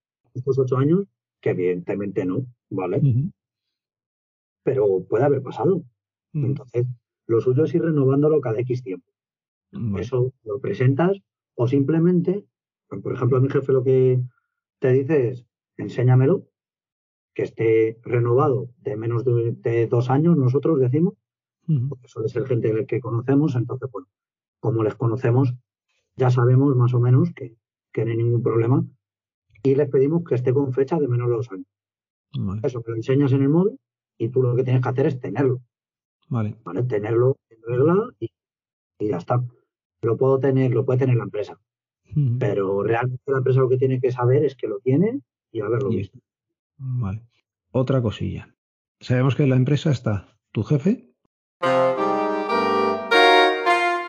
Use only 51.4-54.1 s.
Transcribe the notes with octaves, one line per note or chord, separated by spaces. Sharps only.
C3 F3
G3 G#3 D#4 G4
G2 A3 B3 G4 A#4
D#4 F4 F#4 A#4 C#5 F5
F4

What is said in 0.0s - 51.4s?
estos ocho años, que evidentemente no, ¿vale? Pero puede haber pasado. Entonces, lo suyo es ir renovándolo cada X tiempo. Eso lo presentas o simplemente, por ejemplo, a mi jefe lo que te dice es, enséñamelo, que esté renovado de menos de dos años, nosotros decimos, porque suele ser gente que conocemos, entonces, bueno, como les conocemos, ya sabemos más o menos que, que no hay ningún problema y les pedimos que esté con fecha de menos de dos años. Eso, que lo enseñas en el móvil y tú lo que tienes que hacer es tenerlo. Vale. ¿Vale? Tenerlo en regla y, ya está. Lo puedo tener, lo puede tener la empresa. Pero realmente la empresa lo que tiene que saber es que lo tiene y haberlo visto. Vale. Otra cosilla. Sabemos que en la empresa está tu jefe,